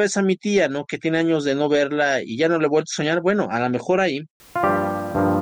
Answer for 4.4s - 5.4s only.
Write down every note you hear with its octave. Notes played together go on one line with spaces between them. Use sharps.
F4
G2 F3 G3 A#3 G4
G2 F3 A#3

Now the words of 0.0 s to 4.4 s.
vez a mi tía, ¿no? Que tiene años de no verla y ya no le he vuelto a soñar. Bueno, a lo mejor ahí